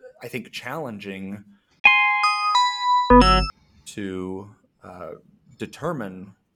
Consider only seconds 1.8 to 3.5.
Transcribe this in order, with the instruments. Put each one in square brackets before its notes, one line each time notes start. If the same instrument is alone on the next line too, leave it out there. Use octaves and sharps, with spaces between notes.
[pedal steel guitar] G#5 C6
[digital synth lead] D#6
B5
[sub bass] G1 [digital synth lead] B3
[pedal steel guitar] F#3 [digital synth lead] E6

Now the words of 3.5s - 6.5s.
to uh, determine